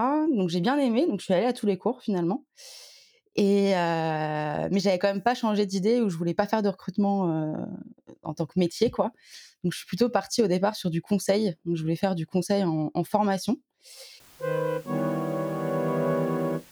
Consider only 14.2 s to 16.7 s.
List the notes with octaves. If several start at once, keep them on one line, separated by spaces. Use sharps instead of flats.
D#3 B4 C5
D#3 E3 G3 B3 C#5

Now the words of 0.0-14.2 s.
Donc j'ai bien aimé. Donc je suis allée à tous les cours finalement. Et euh, mais j'avais quand même pas changé d'idée où je voulais pas faire de recrutement euh, en tant que métier quoi. Donc je suis plutôt partie au départ sur du conseil. Donc je voulais faire du conseil en, formation.